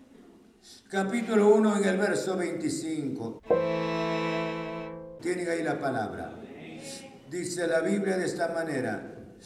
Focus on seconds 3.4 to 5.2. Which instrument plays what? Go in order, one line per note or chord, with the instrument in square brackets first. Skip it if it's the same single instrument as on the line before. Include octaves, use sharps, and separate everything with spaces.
[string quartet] E3 A3 E4 [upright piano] C5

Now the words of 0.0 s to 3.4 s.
capítulo 1 en el verso 25.